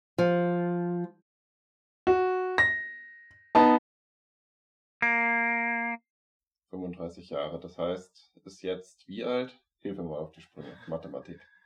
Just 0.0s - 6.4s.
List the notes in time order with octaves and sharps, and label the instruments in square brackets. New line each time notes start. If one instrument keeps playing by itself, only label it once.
[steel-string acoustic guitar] F3
[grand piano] F#4
A#6
B3 D#4 A5
[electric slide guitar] A#3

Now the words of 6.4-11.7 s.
35 Jahre. Das heißt, ist jetzt wie alt? Hilf mir mal auf die Sprünge. Mathematik.